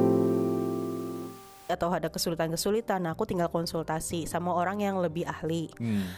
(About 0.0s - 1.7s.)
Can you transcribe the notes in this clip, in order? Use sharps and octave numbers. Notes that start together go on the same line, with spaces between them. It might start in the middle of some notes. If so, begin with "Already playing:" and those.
Already playing: A2 F3 A3 C4 G4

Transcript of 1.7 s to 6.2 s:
atau ada kesulitan-kesulitan nah aku tinggal konsultasi sama orang yang lebih ahli Hmm.